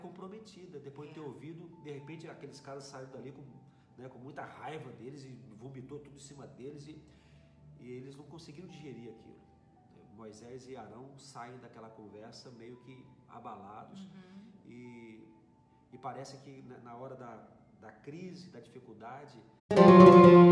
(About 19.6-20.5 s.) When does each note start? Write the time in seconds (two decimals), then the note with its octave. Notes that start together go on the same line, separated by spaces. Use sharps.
19.71 G#3
19.76 F3 G3 F4
19.88 F#3
20.00 F#3
20.06 F3
20.12 F#3
20.24 F3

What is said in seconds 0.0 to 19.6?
comprometida depois é. de ter é. ouvido, de repente aqueles caras saíram dali com, né, com muita raiva deles e vomitou tudo em cima deles e, e eles não conseguiram digerir aquilo. Moisés e Arão saem daquela conversa meio que abalados uhum. e, e parece que na hora da, da crise, da dificuldade,